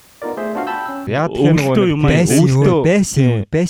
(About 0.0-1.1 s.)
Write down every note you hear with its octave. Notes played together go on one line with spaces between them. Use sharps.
B3 D#4 F4 A#4 D5
A3 G#4 C5 E5
B3 D4 F4 F#4 F5 F6
G5 A5 B5 E6 G6
C#4 E6